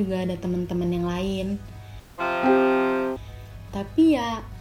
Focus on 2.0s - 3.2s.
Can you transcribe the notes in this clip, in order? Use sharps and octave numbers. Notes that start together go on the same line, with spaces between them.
C3 F3
C4 G4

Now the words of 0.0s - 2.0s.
juga ada temen-temen yang lain.